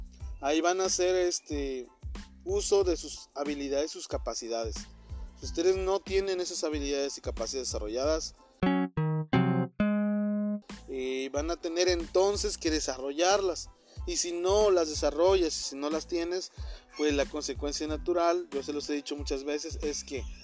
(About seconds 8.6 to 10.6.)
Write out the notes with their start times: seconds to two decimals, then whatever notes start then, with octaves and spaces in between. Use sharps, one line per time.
8.63 F#3 C#4
8.97 D#3
9.33 C3 F3 F#3 C4
9.80 G#3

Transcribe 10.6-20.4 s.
eh, van a tener entonces que desarrollarlas. Y si no las desarrollas y si no las tienes, pues la consecuencia natural, yo se los he dicho muchas veces, es que